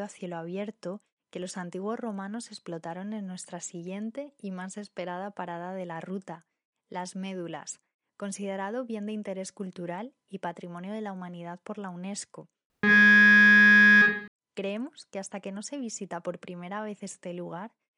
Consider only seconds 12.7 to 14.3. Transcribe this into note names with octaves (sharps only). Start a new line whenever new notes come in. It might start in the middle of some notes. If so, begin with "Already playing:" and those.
G#3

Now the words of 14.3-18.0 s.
Creemos que hasta que no se visita por primera vez este lugar,